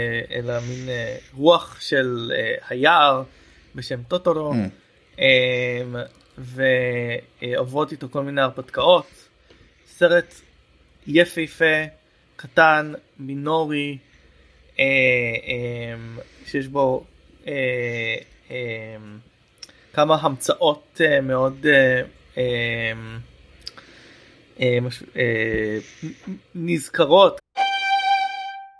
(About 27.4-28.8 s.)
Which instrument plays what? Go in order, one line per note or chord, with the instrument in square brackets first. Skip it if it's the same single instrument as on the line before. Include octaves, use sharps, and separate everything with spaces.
[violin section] G5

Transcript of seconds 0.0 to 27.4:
אלא מין רוח של היער בשם טוטורו mm. ועוברות איתו כל מיני הרפתקאות. סרט יפהפה, קטן, מינורי, שיש בו כמה המצאות מאוד נזכרות